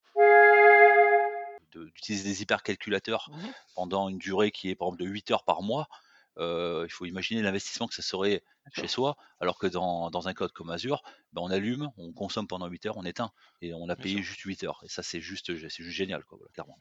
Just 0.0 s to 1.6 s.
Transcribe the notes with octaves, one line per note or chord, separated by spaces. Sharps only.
G#4 F5 G#5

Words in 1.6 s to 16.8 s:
de d'utiliser des hypercalculateurs Mhm. pendant une durée qui est par exemple de 8 heures par mois, il faut imaginer l'investissement que ça serait chez soi. Alors que dans dans un cloud comme Azure, bah, on allume, on consomme pendant 8 heures, on éteint et on a Bien payé juste 8 heures et ça c'est juste juste génial quoi, voilà, clairement.